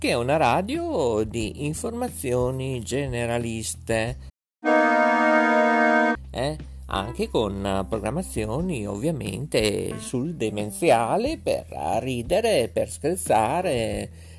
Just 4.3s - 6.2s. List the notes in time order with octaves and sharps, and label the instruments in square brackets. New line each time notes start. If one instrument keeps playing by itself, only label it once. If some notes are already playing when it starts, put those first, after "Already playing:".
[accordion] A#3 B3 D#4